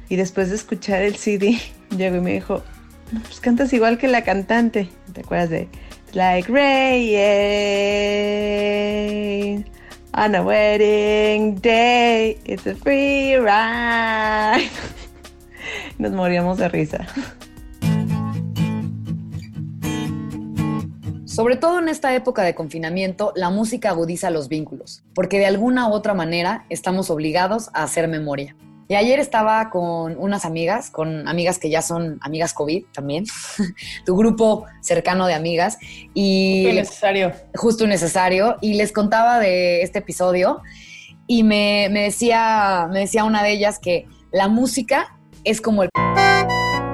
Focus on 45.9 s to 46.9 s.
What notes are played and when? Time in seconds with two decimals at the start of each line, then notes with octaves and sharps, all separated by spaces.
45.95 A#1 B4 C6
46.16 G4 F#5 G5 C6
46.49 B5
46.73 C#4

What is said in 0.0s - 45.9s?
Y después de escuchar el CD, llegó y me dijo, pues cantas igual que la cantante. ¿Te acuerdas de Like Rain on a wedding day, it's a free ride? Nos moríamos de risa. Sobre todo en esta época de confinamiento, la música agudiza los vínculos, porque de alguna u otra manera estamos obligados a hacer memoria. Y ayer estaba con unas amigas, con amigas que ya son amigas COVID también, tu grupo cercano de amigas. Y Justo necesario. Justo necesario. Y les contaba de este episodio y me, me, decía, me decía una de ellas que la música es como el